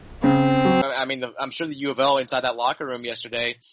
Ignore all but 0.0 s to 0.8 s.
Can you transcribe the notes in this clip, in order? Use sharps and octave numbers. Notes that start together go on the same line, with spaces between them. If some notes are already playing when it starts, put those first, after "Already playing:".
C#3 C4
F#3